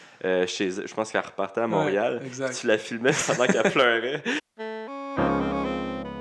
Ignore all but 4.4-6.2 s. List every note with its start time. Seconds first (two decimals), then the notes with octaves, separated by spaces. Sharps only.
4.59 A3
4.88 C#4
5.17 C#2 C#3 F3 A#3 C4 D#4
5.29 C#4
5.40 C4
5.52 C#4
5.65 C4
6.04 B3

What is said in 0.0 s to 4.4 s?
Euh, chez je pense qu'elle repartait à Montréal. Ouais. Tu la filmais pendant qu'elle pleurait.